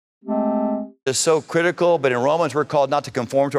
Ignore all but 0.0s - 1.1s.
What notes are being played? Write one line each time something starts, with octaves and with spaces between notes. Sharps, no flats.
G#3 A3 C4 G4